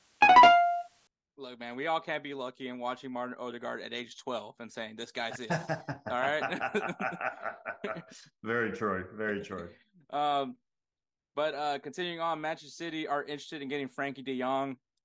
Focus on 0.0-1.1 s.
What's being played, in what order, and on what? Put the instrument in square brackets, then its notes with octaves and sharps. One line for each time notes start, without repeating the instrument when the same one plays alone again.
[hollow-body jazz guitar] G#5
F#5
B5
F5